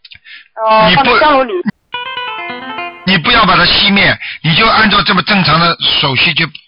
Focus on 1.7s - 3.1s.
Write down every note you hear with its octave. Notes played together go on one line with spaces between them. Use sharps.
B4
C5
B4
A4
F4
B3
C4
A4
F4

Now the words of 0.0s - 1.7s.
哦，放你不。